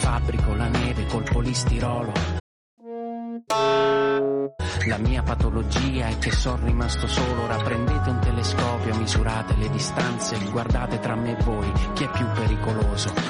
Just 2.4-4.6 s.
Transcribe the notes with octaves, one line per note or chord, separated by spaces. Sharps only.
A#3
C#3 A3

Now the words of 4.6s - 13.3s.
la mia patologia è che sono rimasto solo, ora prendete un telescopio, misurate le distanze, guardate tra me e voi, chi è più pericoloso,